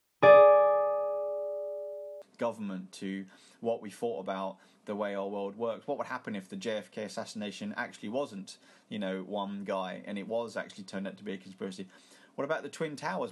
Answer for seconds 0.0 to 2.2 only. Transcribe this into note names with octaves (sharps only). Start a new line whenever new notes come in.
G#4 D5